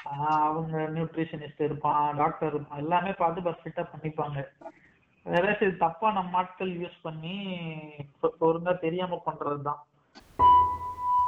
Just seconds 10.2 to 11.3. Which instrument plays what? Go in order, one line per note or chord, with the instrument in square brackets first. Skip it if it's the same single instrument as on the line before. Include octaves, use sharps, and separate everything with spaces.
[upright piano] B5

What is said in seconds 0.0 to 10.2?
அவங்க நியூட்ரிஷனிஸ்ட் இருப்பான் டாக்டர் இருப்பான் எல்லாமே பார்த்து பர்ஃபெக்டா பண்ணிப்பாங்க. வேற இது தப்பா நம்ம ஆட்கள் யூஸ் பண்ணி ஒ- ஒழுங்கா தெரியாம பண்றதுதான்.